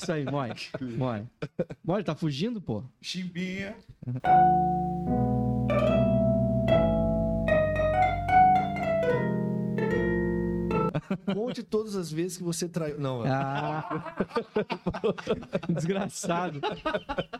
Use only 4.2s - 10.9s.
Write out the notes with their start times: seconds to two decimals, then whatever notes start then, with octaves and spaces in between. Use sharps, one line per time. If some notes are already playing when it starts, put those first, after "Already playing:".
4.25 D2 D3 F3 F#5
5.07 C2 B2 G#3 B3
5.70 D5
5.79 D#5
5.87 C2 B2 G3 A#3 E5
6.68 G#1 G2 E3 A3 C#4 E5
7.48 A1 G2 D3 D#5
7.76 D#5
7.94 F#5
8.02 F5
8.29 F2 D3 G3 F#5
8.55 F5
8.76 F5
8.83 E5
9.03 B4
9.09 C3 F3 G#3 A#4
9.78 A4
9.90 B1 A2 F3 A3 A#4
10.71 C#3 E3 G3 A4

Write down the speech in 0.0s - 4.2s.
Isso aí, morre. Morre. Morre, tá fugindo, pô? Chimbinha.